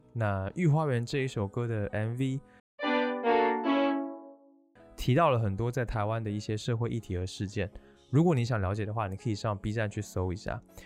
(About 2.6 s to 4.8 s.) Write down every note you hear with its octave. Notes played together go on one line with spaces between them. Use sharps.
B3 D4 G4 B4 D5
A#3 D4 F#4 A4
C#4 E4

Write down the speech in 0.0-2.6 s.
那《御花园》这一首歌的 MV